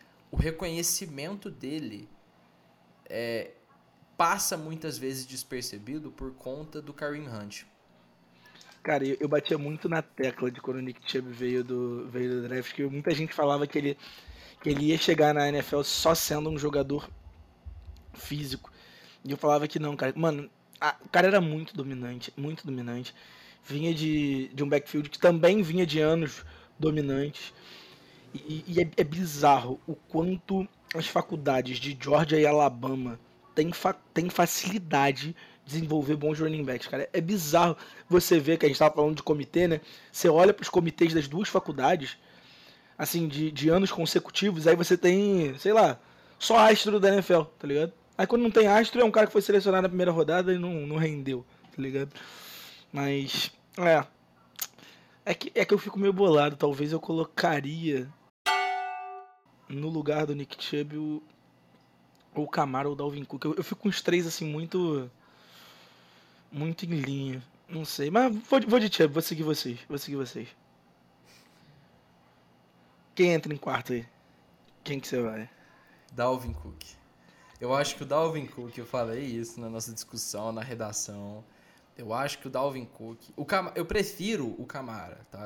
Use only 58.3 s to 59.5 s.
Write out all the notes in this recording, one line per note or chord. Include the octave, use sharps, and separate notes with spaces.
G4 F#5 A5 F#6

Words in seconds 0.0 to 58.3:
o reconhecimento dele é, passa muitas vezes despercebido por conta do Kareem Hunt. Cara, eu, eu batia muito na tecla de quando o Nick Chubb veio do, veio do draft, que muita gente falava que ele, que ele ia chegar na NFL só sendo um jogador físico. E eu falava que não, cara. Mano, a- o cara era muito dominante, muito dominante. Vinha de, de um backfield que também vinha de anos dominantes. E, e é, é bizarro o quanto as faculdades de Georgia e Alabama têm, fa têm facilidade de desenvolver bons running backs, cara. É bizarro você ver que a gente tava falando de comitê, né? Você olha pros comitês das duas faculdades, assim, de, de anos consecutivos, aí você tem, sei lá, só astro da NFL, tá ligado? Aí quando não tem astro, é um cara que foi selecionado na primeira rodada e não, não rendeu, tá ligado? Mas, é. É que, é que eu fico meio bolado. Talvez eu colocaria